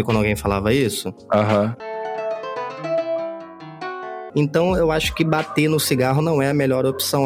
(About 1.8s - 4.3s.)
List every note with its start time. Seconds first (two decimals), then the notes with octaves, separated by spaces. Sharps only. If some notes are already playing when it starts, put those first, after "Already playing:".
Already playing: F#2 A3 A4
1.93 F#3
2.05 F#5
2.14 F#2 E5
2.31 A3 D#5
2.43 C5
2.56 C3 B3 B4
2.70 C4 C5
2.77 D#3
2.84 E4 E5
2.98 C3 E4 E5
3.18 G3
3.40 F#2
3.60 D#3
3.81 C4 F#4 F#5
4.02 A3